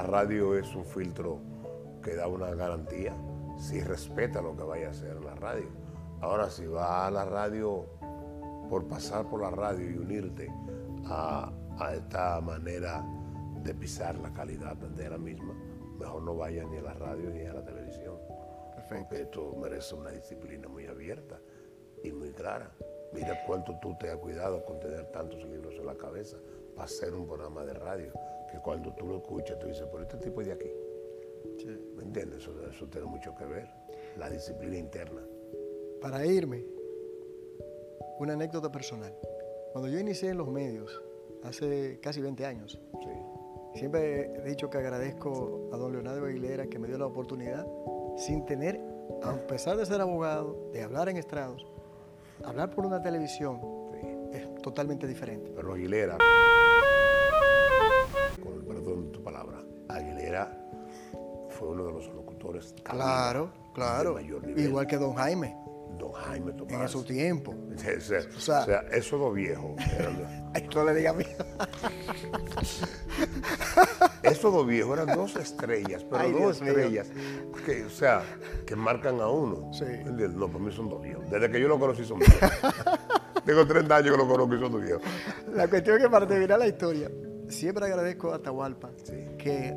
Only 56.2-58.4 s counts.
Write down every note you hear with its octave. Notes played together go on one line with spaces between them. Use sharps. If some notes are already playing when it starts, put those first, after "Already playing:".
Already playing: A#4
C#5
D#5
C#5
C5
A4
C5
C#5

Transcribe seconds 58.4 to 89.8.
con el perdón de tu palabra, Aguilera fue uno de los locutores Claro, claro. de mayor nivel. Igual que don Jaime Don Jaime Tomás. en su tiempo. O sea- o sea, esos dos viejos. eran- Ay, no le diga a mí. Esos dos viejos eran dos estrellas, pero Ay, dos Dios mío. estrellas que, o sea, que marcan a uno. Sí. No, para mí son dos viejos. Desde que yo lo conocí son viejos. Tengo 30 años que lo conozco y son dos viejos. La cuestión es que para terminar la historia, siempre agradezco a Atahualpa, Sí. que